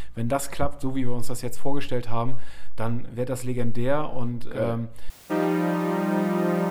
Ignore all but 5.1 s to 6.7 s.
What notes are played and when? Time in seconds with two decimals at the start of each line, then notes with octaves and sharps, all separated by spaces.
5.29 F3 G3 D#4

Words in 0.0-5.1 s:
Wenn das klappt, so wie wir uns das jetzt vorgestellt haben, dann wird das legendär und ähm,